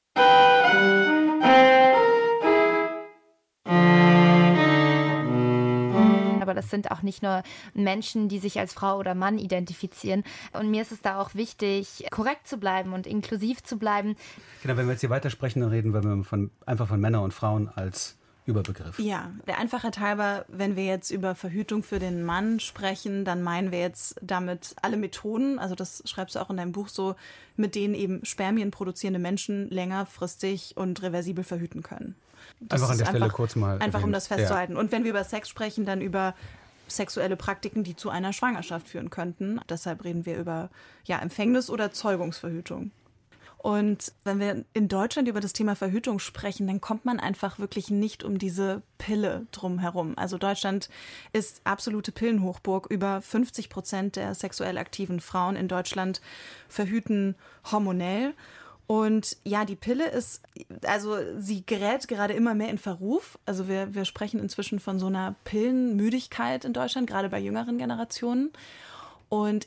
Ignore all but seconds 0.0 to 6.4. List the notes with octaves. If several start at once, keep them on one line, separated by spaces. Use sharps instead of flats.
B4 G5
G3 F#5
D#4
C4 G5
A#4
E4 G#4
D3 F3
D3 D#4
B2
G3 A3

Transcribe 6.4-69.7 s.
aber das sind auch nicht nur Menschen, die sich als Frau oder Mann identifizieren. Und mir ist es da auch wichtig, korrekt zu bleiben und inklusiv zu bleiben. Genau, wenn wir jetzt hier weitersprechen, dann reden wir von, einfach von Männern und Frauen als Überbegriff. Ja, der Einfachheit halber, wenn wir jetzt über Verhütung für den Mann sprechen, dann meinen wir jetzt damit alle Methoden, also das schreibst du auch in deinem Buch so, mit denen eben Spermien produzierende Menschen längerfristig und reversibel verhüten können. Das einfach an der Stelle kurz mal. Einfach erwähnt. um das festzuhalten. Ja. Und wenn wir über Sex sprechen, dann über sexuelle Praktiken, die zu einer Schwangerschaft führen könnten. Deshalb reden wir über ja, Empfängnis oder Zeugungsverhütung. Und wenn wir in Deutschland über das Thema Verhütung sprechen, dann kommt man einfach wirklich nicht um diese Pille drum herum. Also Deutschland ist absolute Pillenhochburg. Über 50 Prozent der sexuell aktiven Frauen in Deutschland verhüten hormonell. Und ja, die Pille ist, also sie gerät gerade immer mehr in Verruf. Also wir, wir sprechen inzwischen von so einer Pillenmüdigkeit in Deutschland, gerade bei jüngeren Generationen. Und